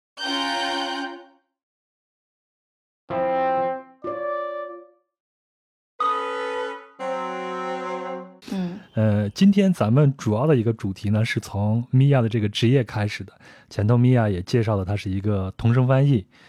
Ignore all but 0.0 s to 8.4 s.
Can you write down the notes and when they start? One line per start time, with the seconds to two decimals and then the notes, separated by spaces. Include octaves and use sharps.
0.21 C#4 F4 G5 A#5 F#6 G6
3.10 F3 C4 E4
4.04 F4 C#5 D5
6.00 C#4 A4 B4 D#6
7.00 F#3 C4